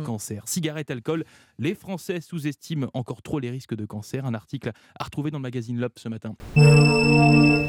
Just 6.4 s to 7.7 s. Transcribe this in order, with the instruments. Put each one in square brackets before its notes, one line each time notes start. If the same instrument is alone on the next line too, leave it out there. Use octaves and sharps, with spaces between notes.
[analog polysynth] D3 A#3 E7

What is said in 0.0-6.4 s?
cancer. Cigarette, alcool, les Français sous-estiment encore trop les risques de cancer. Un article à retrouver dans le magazine L'Op ce matin.